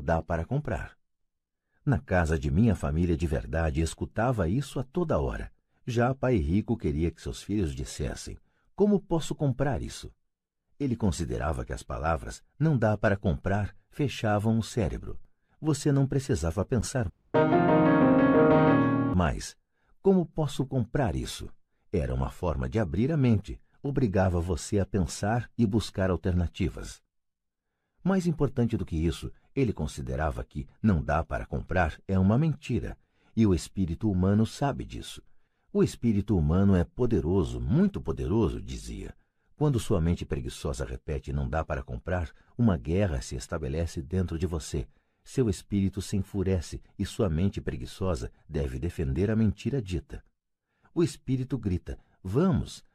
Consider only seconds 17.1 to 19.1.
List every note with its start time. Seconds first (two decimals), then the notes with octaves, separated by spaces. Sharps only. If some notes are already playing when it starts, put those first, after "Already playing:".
17.34 C3 D#3 D#4
17.52 F3 F4
17.68 D#3 F3 D#4
17.85 C#4
18.01 C3 C4
18.18 C#4
18.34 D#3 A#3 D#4
18.50 D#3 D#4
18.67 A#2 C#4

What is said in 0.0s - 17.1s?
dá para comprar. Na casa de minha família de verdade escutava isso a toda hora. Já Pai Rico queria que seus filhos dissessem: Como posso comprar isso? Ele considerava que as palavras não dá para comprar fechavam o cérebro. Você não precisava pensar